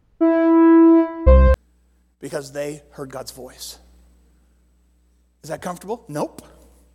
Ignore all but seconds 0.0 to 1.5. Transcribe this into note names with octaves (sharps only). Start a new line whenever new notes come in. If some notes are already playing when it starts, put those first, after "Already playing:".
E4
C2 C5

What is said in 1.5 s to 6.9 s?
because they heard God's voice. Is that comfortable? Nope.